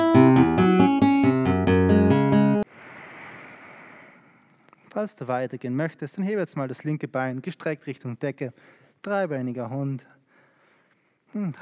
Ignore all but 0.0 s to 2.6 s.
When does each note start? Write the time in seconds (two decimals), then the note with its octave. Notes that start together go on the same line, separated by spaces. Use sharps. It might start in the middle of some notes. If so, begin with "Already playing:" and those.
Already playing: E4
0.14 C3
0.36 E2
0.58 F#3
0.80 C#4
1.02 C#4
1.23 C3
1.45 F#2
1.67 F#2
1.89 G#3
2.10 C#3
2.32 G#3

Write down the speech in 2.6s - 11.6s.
Falls du weitergehen möchtest, dann hebe jetzt mal das linke Bein gestreckt Richtung Decke. Dreibeiniger Hund. Und